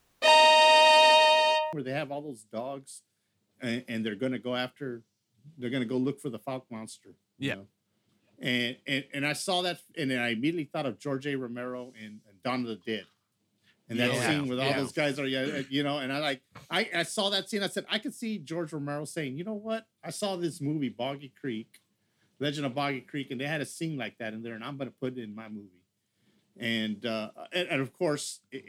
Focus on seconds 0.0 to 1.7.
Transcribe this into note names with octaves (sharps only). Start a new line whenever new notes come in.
D#5 A#5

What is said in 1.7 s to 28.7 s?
where they have all those dogs, and, and they're going to go after. They're going to go look for the Fouke monster. you Yeah. know? And, and and I saw that, and then I immediately thought of George A. Romero and, and Dawn of the Dead, and that Yeah, scene with all yeah. those guys are yeah, you know. And I like I I saw that scene. I said I could see George Romero saying, you know what? I saw this movie Boggy Creek, Legend of Boggy Creek, and they had a scene like that in there, and I'm going to put it in my movie. And uh, and, and of course, it,